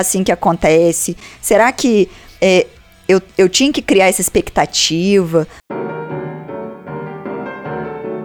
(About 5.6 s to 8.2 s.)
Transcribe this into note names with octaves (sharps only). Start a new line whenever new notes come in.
C2 C3 D#3 F#3 A3 A#4
A#4
D#2 D3 F#3
F#2 F#3 A3
D#2 D3 G3 A#4
G4
C2 C3 G3 A#4
C5
D2 D3 F#3 A3 A#4
A4
D#3 F#3 A3